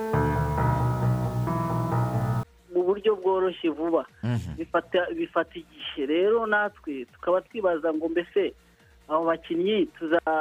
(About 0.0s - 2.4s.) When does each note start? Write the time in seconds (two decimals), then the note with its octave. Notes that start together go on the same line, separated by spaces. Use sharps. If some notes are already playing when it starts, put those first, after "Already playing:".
Already playing: A3
0.13 D2
0.35 D2
0.58 B1
0.80 B1
1.02 B1
1.26 B1
1.47 E3
1.70 B1
1.92 B1
2.14 A2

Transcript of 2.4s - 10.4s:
mu buryo bworoshye vuba. Bifata bifata igihe. Rero natwe tukaba twibaza ngo mbese abo bakinnyi